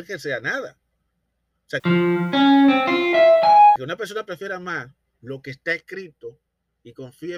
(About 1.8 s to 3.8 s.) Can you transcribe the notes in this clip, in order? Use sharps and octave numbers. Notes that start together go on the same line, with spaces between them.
F3
C#4
C4
F4
E5
G#5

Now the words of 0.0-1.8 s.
es que sea nada. O sea,